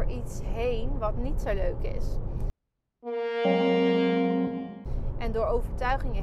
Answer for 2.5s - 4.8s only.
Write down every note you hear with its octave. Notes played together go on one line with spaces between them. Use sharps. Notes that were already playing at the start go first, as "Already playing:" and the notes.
A#3
F#3 G#3 C4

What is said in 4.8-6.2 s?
En door overtuigingen